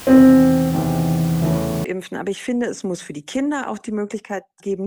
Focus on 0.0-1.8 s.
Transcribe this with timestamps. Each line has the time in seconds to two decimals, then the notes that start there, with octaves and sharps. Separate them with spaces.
0.07 E2 C3 D#3 C4
0.74 E2 C3 D#3
1.40 E2 C#3 E3 A3 C#4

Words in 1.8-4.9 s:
impfen. Aber ich finde, es muss für die Kinder auch die Möglichkeit geben,